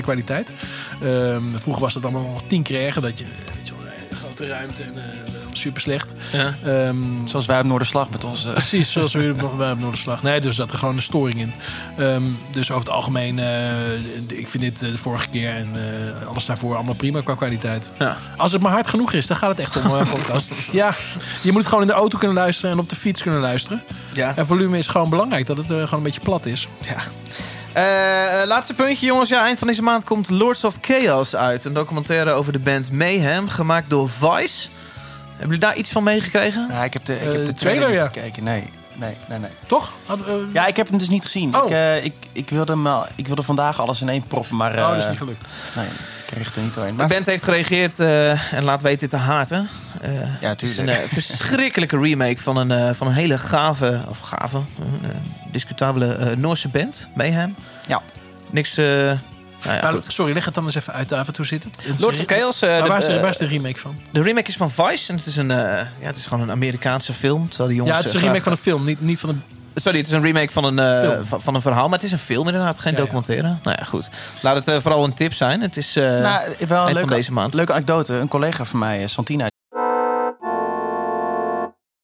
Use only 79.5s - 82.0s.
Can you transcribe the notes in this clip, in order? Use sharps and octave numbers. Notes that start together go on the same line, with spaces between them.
B3 D#4 A4 B4 C5
F2 A3 A#3 F4 F#4 A5